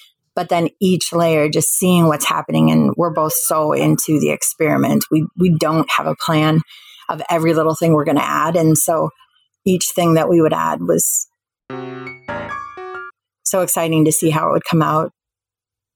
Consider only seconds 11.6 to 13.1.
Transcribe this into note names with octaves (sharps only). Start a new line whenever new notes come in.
C3 F#4
C#7
A1 E2 D5 A#5 F6 G#6
C#6 D6 G#6
F#4
F6